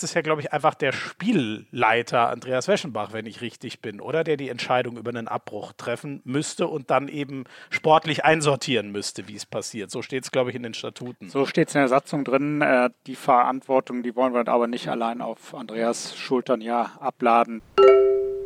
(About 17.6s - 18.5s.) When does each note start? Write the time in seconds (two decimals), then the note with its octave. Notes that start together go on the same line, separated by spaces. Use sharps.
17.78 G4
17.83 C5
17.88 E5